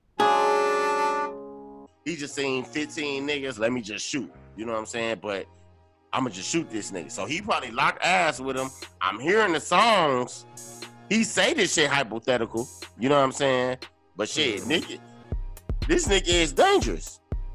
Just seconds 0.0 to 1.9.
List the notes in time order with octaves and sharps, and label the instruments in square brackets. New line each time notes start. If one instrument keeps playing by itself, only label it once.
[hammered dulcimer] C#3 G#3 [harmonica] F#3 A5 [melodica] D4 [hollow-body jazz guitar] G#4